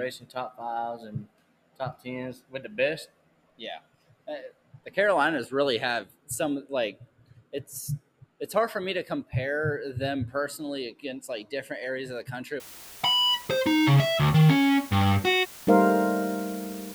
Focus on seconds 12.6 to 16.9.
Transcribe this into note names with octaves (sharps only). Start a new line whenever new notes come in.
B5
C5
D#4
C#3
E5
D2
D#3
C#4
G2
F#4
G3 A3 D#4 A#4 C5 F5